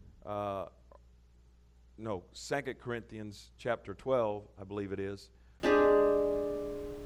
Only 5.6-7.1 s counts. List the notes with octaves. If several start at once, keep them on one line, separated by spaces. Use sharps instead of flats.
G#3 D4 G4 G#4